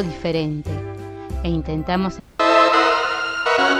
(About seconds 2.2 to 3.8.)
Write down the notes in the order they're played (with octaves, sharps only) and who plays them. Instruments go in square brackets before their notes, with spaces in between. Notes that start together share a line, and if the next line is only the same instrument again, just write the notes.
[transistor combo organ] E4 A4 C5 D#5 E5
A#4 F#5 C6 D#6 E6
F6
A#4 B4 D#5 E5 F#5 C#6
C#4 F#4 F#5 F6